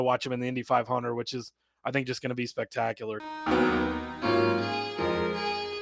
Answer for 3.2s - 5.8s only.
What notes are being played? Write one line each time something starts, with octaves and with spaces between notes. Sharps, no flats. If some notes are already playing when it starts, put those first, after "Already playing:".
Already playing: D#4
D#2 D#3 F#3 B3
G#2 F#3 A#3 C#4 F4
G#4
F2 F3 G#3 A#4
G#4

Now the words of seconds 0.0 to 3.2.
watch him in the Indy 500, which is I think just going to be spectacular.